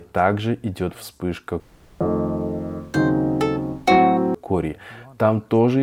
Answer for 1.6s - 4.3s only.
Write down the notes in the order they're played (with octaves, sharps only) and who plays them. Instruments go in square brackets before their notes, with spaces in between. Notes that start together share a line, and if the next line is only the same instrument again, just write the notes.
[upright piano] F2 D#3 A3
[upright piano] D#2 C#3 F#3 C4 D#4 [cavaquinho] C5
[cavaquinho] A4
[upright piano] A2 F#3 C4 [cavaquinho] F#4